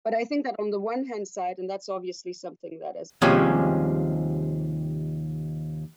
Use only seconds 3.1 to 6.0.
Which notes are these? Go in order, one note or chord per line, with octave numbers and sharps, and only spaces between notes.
D#2 C3 F3 G3 G#3 C#4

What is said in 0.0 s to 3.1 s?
But I think that on the one hand side, and that's obviously something that as